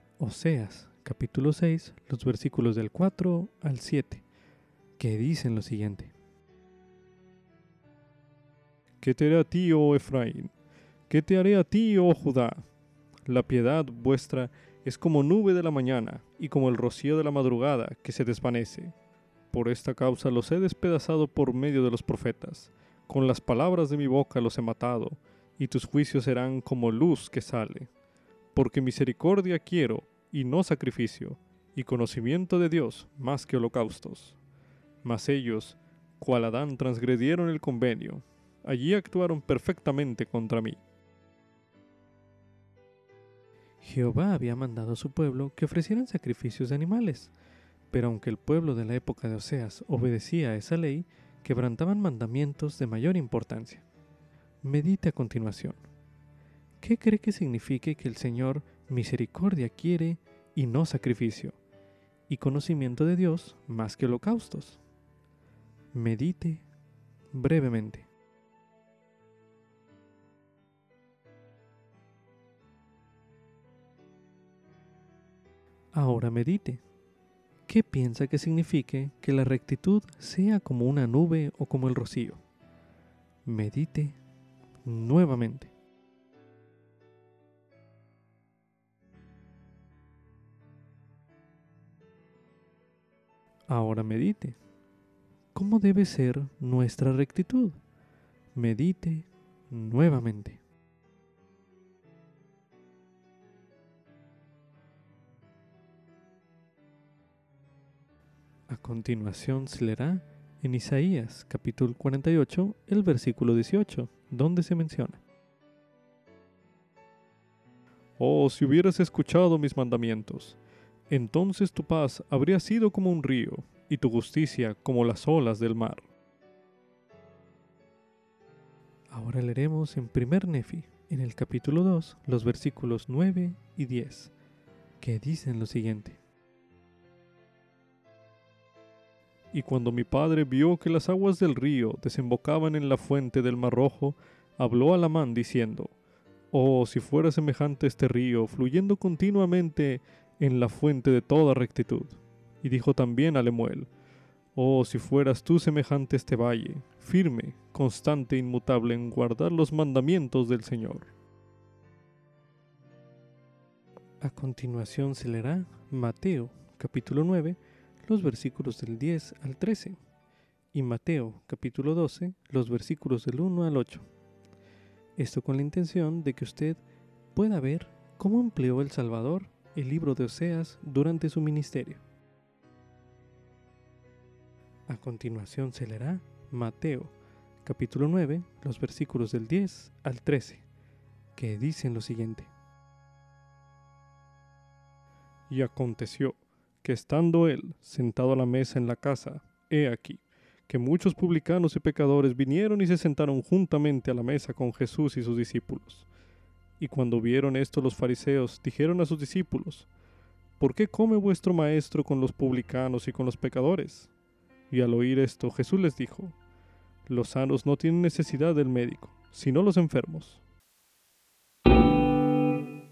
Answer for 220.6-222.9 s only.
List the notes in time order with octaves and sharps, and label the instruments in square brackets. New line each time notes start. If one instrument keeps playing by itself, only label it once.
[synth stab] A#1 [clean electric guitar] D3 B3 G4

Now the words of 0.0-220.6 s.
Oseas capítulo 6, los versículos del 4 al 7, que dicen lo siguiente. ¿Qué te haré a ti, oh Efraín? ¿Qué te haré a ti, oh Judá? La piedad vuestra es como nube de la mañana y como el rocío de la madrugada que se desvanece. Por esta causa los he despedazado por medio de los profetas, con las palabras de mi boca los he matado, y tus juicios serán como luz que sale. Porque misericordia quiero, y no sacrificio, y conocimiento de Dios más que holocaustos. Mas ellos, cual Adán, transgredieron el convenio, allí actuaron perfectamente contra mí. Jehová había mandado a su pueblo que ofrecieran sacrificios de animales, pero aunque el pueblo de la época de Oseas obedecía a esa ley, quebrantaban mandamientos de mayor importancia. Medite a continuación. ¿Qué cree que signifique que el Señor misericordia quiere y no sacrificio, y conocimiento de Dios más que holocaustos? Medite brevemente. Ahora medite. ¿Qué piensa que signifique que la rectitud sea como una nube o como el rocío? Medite nuevamente. Ahora medite. ¿Cómo debe ser nuestra rectitud? Medite nuevamente. A continuación se leerá en Isaías capítulo 48 el versículo 18, donde se menciona. Oh, si hubieras escuchado mis mandamientos, entonces tu paz habría sido como un río, y tu justicia como las olas del mar. Ahora leeremos en primer Nefi, en el capítulo 2, los versículos 9 y 10, que dicen lo siguiente. Y cuando mi padre vio que las aguas del río desembocaban en la fuente del Mar Rojo, habló a Lamán diciendo, Oh, si fuera semejante este río, fluyendo continuamente en la fuente de toda rectitud. Y dijo también a Lemuel, Oh, si fueras tú semejante este valle, firme, constante e inmutable en guardar los mandamientos del Señor. A continuación se leerá Mateo, capítulo 9, los versículos del 10 al 13 y Mateo capítulo 12 los versículos del 1 al 8. Esto con la intención de que usted pueda ver cómo empleó el Salvador el libro de Oseas durante su ministerio. A continuación se leerá Mateo capítulo 9 los versículos del 10 al 13 que dicen lo siguiente. Y aconteció que estando él sentado a la mesa en la casa, he aquí, que muchos publicanos y pecadores vinieron y se sentaron juntamente a la mesa con Jesús y sus discípulos. Y cuando vieron esto los fariseos, dijeron a sus discípulos, ¿Por qué come vuestro maestro con los publicanos y con los pecadores? Y al oír esto, Jesús les dijo, Los sanos no tienen necesidad del médico, sino los enfermos.